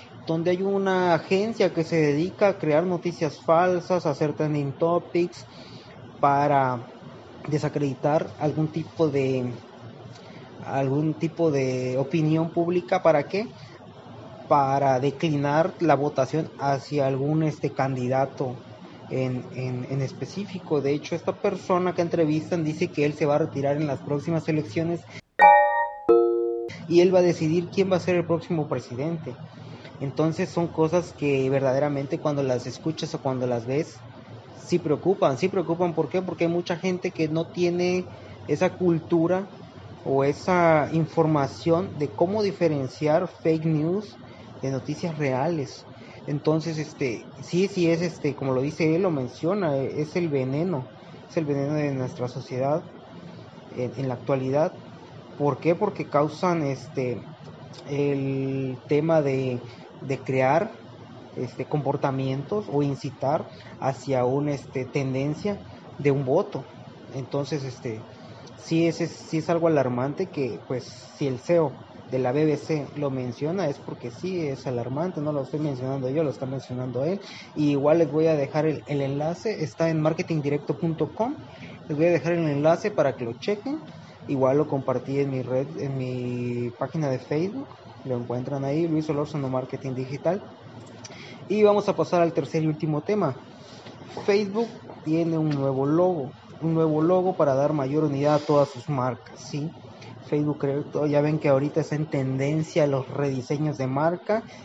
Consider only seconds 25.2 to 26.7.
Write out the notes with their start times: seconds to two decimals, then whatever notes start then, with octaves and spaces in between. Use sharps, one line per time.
25.39 C5 D5 G#5 A#5 A#6
26.09 F4 A#4